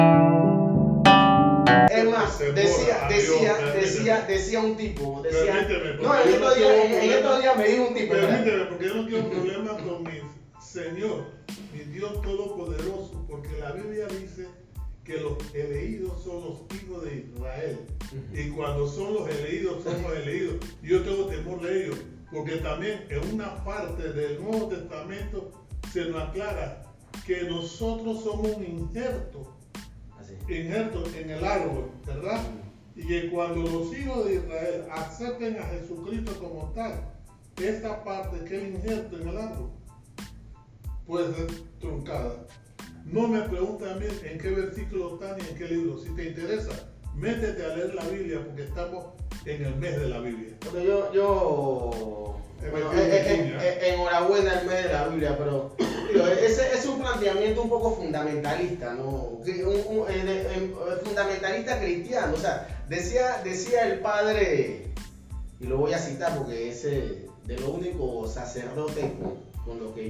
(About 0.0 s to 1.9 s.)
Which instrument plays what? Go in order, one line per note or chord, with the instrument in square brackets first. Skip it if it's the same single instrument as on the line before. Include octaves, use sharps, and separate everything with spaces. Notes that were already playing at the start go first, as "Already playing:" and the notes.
Already playing: [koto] E3 [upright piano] D4
[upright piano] D3
G3
D2
[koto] G3 [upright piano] C#4
[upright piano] D3
[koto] B2 [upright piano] F#3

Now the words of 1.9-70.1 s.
Es más, decía, decía, decía, decía un tipo, decía, no, en estos días, en, estos días me dijo un tipo. Permíteme, porque yo no tengo problema con mi Señor, mi Dios Todopoderoso, porque la Biblia dice que los elegidos son los hijos de Israel. Y cuando son los elegidos, son los elegidos. Yo tengo temor de ellos, porque también en una parte del Nuevo Testamento se nos aclara que nosotros somos un injerto, injerto en el árbol, ¿verdad? Y que cuando los hijos de Israel acepten a Jesucristo como tal, esta parte que es injerto en el árbol puede ser truncada. No me pregunten a mí en qué versículo está ni en qué libro. Si te interesa, métete a leer la Biblia porque estamos en el mes de la Biblia. Porque yo, yo bueno, enhorabuena el mes de la Biblia, pero ese es un planteamiento un poco fundamentalista, ¿no? fundamentalista cristiano. O sea, decía, decía el padre, y lo voy a citar porque es de lo único sacerdote con, con lo que